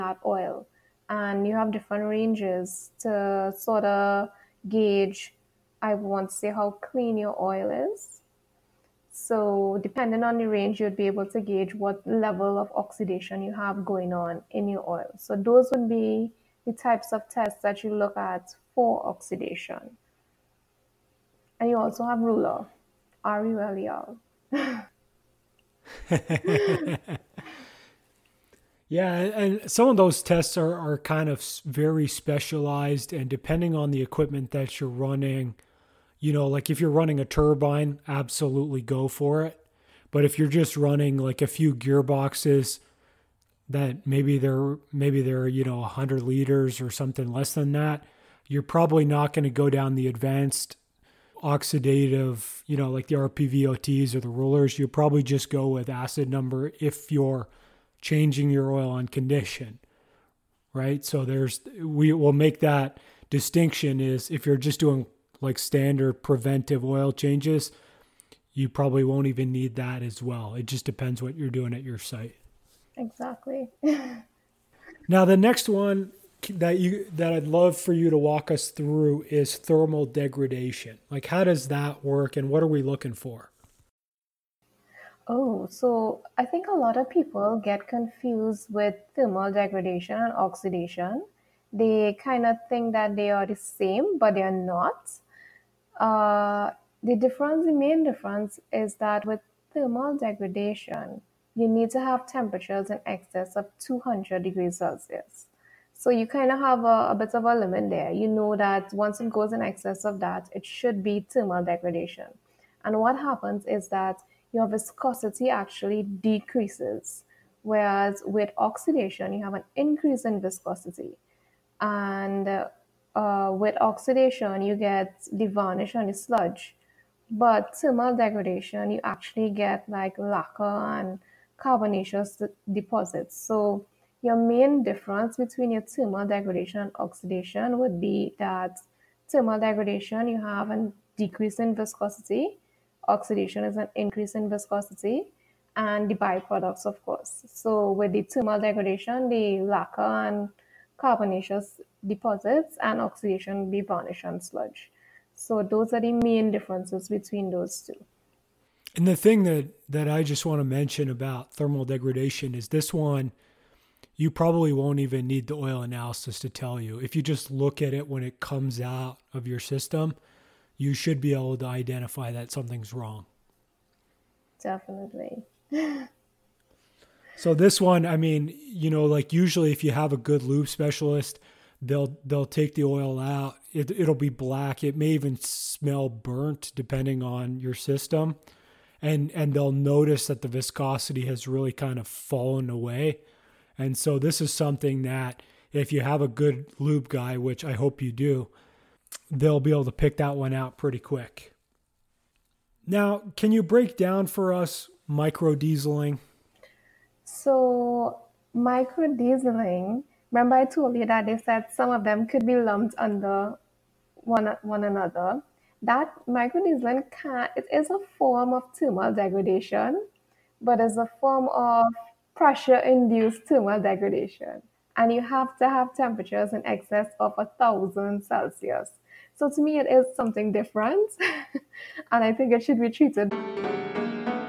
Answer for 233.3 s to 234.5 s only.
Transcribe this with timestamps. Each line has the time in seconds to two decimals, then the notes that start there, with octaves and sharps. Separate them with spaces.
233.31 G3 A3
233.57 G3
233.64 F#3 G#3
233.95 G#3 A#3
234.26 A3 B3